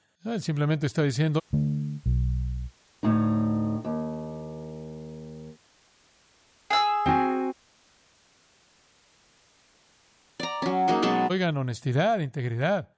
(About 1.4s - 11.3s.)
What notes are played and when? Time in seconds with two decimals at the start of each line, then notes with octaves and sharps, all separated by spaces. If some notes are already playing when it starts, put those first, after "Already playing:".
1.53 D3 A3
2.06 B1
3.03 D2 A2 D#4
3.85 D#2
6.70 G#4 E6
7.06 C4 F#4 G#5
10.40 D5 A#5
10.62 F#3 C#4
10.88 A#3 D#4 F#4 G#4
11.02 B2 F#3 G#3 A5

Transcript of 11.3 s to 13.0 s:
oigan, honestidad, integridad,